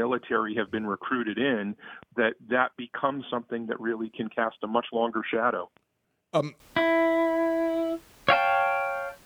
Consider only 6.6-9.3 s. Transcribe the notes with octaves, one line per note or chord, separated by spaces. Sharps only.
E4
C#5 F5 G5 A5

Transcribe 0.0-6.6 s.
military have been recruited in, that that becomes something that really can cast a much longer shadow. Um,